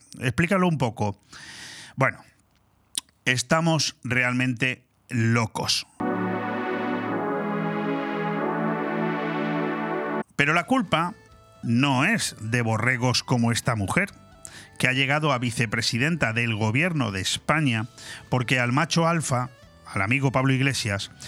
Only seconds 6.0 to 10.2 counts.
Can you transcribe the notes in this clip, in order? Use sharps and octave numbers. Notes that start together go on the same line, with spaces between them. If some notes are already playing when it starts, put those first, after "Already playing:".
Already playing: A2 F#3 B3 D4 F#4
E3 G#3 C#4 G#4
E3 A3 D4 F#4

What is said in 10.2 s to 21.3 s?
Pero la culpa no es de borregos como esta mujer, que ha llegado a vicepresidenta del gobierno de España porque al macho alfa, al amigo Pablo Iglesias,